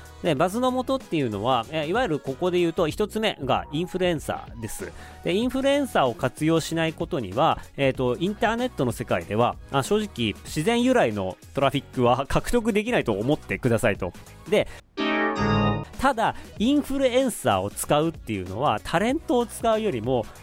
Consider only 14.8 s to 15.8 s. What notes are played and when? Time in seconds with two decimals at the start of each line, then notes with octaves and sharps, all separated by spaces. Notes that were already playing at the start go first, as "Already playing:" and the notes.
14.97 A3 C#4 D#4 G4
15.35 G#1 A2 D3 G#3 A#5 D#6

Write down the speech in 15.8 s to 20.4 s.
ただ、インフルエンサーを使うっていうのは、タレントを使うよりも、